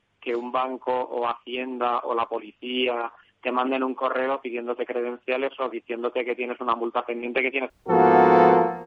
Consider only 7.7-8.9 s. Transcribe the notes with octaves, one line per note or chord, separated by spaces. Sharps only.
G#2 F3 A#3 B3 F#4 A4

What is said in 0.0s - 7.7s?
que un banco o Hacienda o la policía te manden un correo pidiéndote credenciales o diciéndote que tienes una multa pendiente que tienes